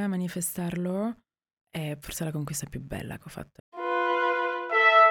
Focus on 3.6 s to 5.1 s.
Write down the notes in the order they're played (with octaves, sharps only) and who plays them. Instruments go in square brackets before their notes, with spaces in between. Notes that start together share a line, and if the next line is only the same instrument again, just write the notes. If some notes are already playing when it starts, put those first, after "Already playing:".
[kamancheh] F4 B4
[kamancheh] A4 [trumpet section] E5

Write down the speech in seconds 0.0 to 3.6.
e a manifestarlo è forse la conquista più bella che ho fatto